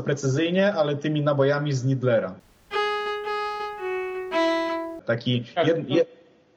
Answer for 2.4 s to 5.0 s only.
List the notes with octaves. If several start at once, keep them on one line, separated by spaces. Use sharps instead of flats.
G#4
G#4
F#4
E4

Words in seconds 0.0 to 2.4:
precyzyjnie, ale tymi nabojami z Nidlera.